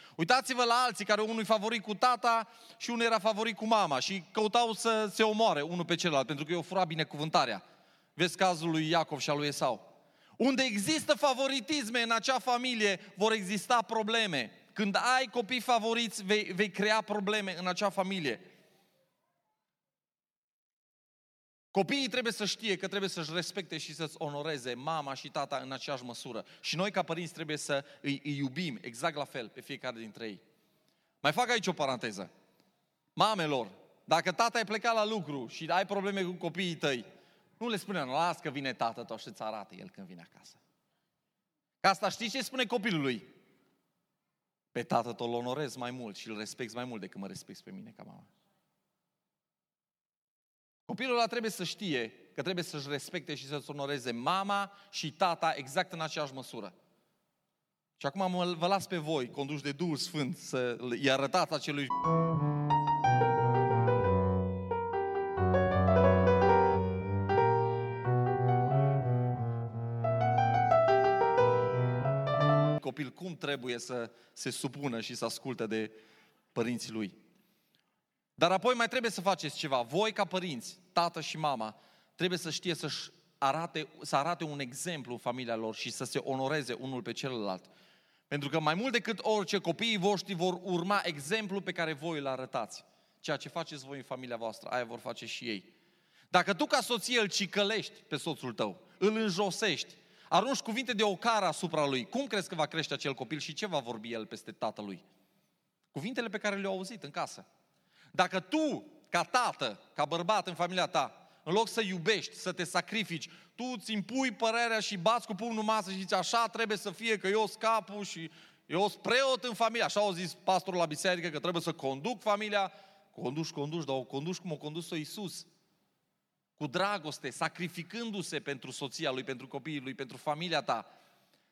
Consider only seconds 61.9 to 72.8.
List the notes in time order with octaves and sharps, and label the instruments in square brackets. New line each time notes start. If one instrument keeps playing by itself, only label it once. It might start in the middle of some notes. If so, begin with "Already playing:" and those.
Already playing: [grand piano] B5 C#6
[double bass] E3 [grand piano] C#6
[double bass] D3
[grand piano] A#5
A#5
[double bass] B2 [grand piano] G5
[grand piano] A#4
[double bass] B2 [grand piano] A#4
[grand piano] G4
[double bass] A#2 [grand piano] A#4
[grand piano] B4
[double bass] F#2 [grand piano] B4
[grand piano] A#4
G4
G4
[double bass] F#2 [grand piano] F#4
[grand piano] C#5
[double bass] F#2 [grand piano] D5
[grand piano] E5
B4
C#5
B4
G4
A#4
[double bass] F#2
G2
[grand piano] G4
[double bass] A#2 [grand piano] A#4
[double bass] B2 [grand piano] F#4
[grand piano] G4
[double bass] B2
[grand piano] F#5
[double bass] C#3 [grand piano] E5
[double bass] B2
A#2
A#2
[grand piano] E5
F#5
G5
F#5
E5
G4
G4
A#4
[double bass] A#2 [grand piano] B4
[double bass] B2
[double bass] C#3 [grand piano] E5
[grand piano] D5
E5
[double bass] D3 [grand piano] D5
[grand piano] E5